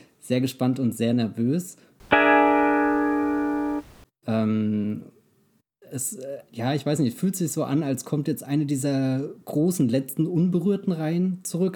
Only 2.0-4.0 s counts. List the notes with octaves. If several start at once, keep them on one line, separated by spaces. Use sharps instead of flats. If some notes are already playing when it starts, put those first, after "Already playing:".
D4 G#4 A#4 E5 G#5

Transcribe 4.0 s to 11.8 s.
Ähm, es, äh, ja, ich weiß nicht, fühlt sich so an, als kommt jetzt eine dieser großen letzten unberührten Reihen zurück.